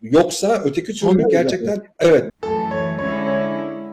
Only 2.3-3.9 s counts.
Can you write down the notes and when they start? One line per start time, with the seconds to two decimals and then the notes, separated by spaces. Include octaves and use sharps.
2.43 F#2 E3 A3 A4
2.71 C#5
2.99 D3 G#3 C#4 E4 C#5
3.27 C#5